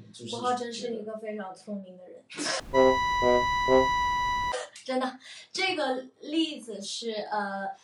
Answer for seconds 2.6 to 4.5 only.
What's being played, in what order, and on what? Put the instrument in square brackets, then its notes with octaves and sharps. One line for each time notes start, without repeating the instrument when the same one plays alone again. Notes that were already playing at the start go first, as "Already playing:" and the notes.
[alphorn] C3 [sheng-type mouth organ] B5
[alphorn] B2
C3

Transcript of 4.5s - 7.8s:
真的。这个例子是呃